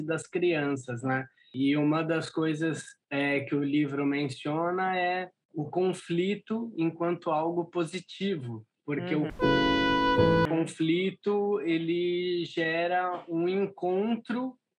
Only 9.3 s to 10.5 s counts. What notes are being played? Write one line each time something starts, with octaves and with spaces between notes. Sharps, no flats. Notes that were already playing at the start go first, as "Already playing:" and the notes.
C#3 F#3 A3 E4 B4
G#2 E3 A3 E4 B4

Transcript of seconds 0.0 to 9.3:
e das crianças, né? E uma das coisas é, que o livro menciona é o conflito enquanto algo positivo, porque uhum.